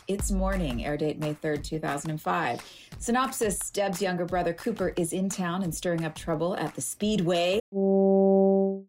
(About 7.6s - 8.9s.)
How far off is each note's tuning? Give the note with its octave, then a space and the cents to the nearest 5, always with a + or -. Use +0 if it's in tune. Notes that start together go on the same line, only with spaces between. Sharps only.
G3 -15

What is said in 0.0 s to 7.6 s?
It's morning. Air date May 3rd, 2005. Synopsis Deb's younger brother Cooper is in town and stirring up trouble at the Speedway